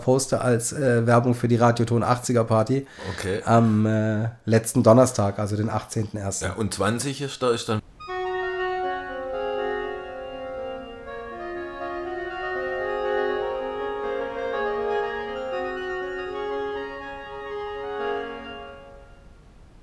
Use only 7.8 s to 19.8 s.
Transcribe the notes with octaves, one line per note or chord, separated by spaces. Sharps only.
D#6
F#4 C#6
A#5
F#4
F5
F#4 F#5
C#4
C4
G#4 F5
F#4 F5
C#4
C4
C4
A#3
A#3
A#3 C#5
F4
D#5
C#4 C#5
F4 D#5
F#4 F#5
F#5
F#4 F5
D#5
C4 D#5
F5
G#4
D#6
F#4 F#5
D#5
C4 C#5
A#4
G#4
C#4
A#3 C5
A#4
A#3
C5
G#4 C#5
D#5
A#3
G#5
G#4 A#5
C6
C4
F6
F#4 D#6
D#6
F#4 F#6
F6
C#4 F6
D#6
G#4
C#6
C#4 C6
C#4 A#5
C#4 G#5
A#5
G#4
A#5
C#6
G#4 C6
A#5
C#4
F#5
A#3 F5